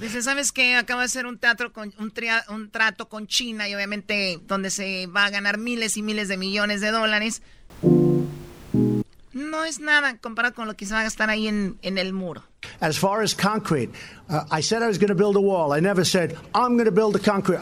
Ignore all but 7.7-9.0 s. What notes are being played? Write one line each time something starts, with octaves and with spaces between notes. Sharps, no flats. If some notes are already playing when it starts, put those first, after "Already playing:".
D3 F3 B3 F4
B2 G#3 D#4